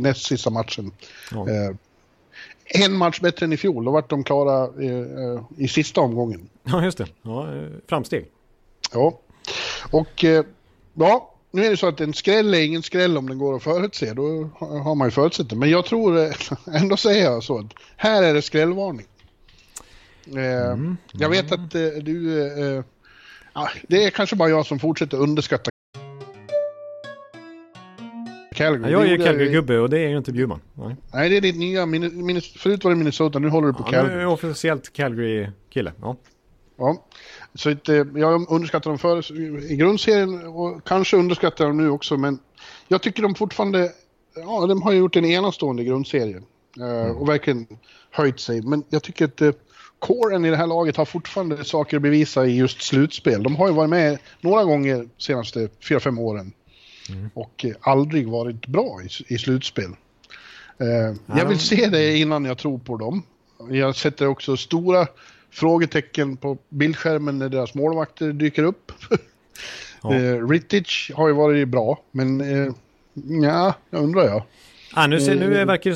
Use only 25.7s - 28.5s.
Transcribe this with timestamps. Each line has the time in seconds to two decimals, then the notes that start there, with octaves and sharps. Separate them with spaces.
25.94 C#3
26.21 G4
26.34 G#2
26.49 D5
27.04 C#5
27.34 E4
27.75 F#3
27.98 A#3
28.26 F#4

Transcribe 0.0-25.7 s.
i näst sista matchen. Ja. Eh, en match bättre än i fjol, då vart de klara eh, i sista omgången. Ja, just det. Ja, eh, framsteg. Ja, och eh, ja, nu är det så att en skräll är ingen skräll om den går att förutse. Då har man ju förutsett det. Men jag tror, ändå säger jag så att här är det skrällvarning. Eh, Mm. Jag vet att eh, du... Eh, ja, det är kanske bara jag som fortsätter underskatta